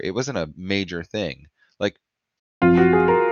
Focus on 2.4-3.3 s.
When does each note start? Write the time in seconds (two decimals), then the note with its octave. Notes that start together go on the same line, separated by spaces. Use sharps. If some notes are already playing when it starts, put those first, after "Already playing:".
2.62 G#1 F#2 F3 C4 F4
2.77 F#4
2.93 G#4
3.08 A#4